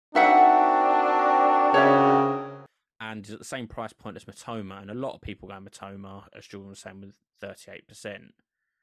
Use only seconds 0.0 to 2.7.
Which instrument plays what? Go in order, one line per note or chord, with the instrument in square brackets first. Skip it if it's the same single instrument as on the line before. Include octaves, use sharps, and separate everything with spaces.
[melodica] C4 F#4 A#4 [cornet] D4 [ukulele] D#4 E5 F#5
[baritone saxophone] C#3 [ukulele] C#5 E5